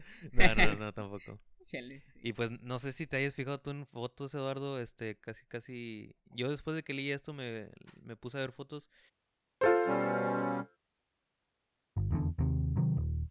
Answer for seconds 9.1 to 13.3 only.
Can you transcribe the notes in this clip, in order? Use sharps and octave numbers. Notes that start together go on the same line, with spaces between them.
F4 A4 C5
B2 G3 C#4
G1
F1 E2 G2 D3
D#2 C3
C3 D#3 F#3
D#1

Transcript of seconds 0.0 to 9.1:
No, no, no, tampoco. Chale, sí. Y pues no sé si te hayas fijado tú en fotos, Eduardo, este, casi, casi... Yo después de que leí esto me, me puse a ver fotos